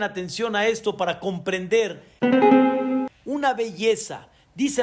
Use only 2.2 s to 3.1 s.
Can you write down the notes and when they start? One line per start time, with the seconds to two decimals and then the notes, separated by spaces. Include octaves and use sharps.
2.23 B3
2.32 C4
2.42 G#4
2.51 C4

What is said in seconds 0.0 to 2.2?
atención a esto para comprender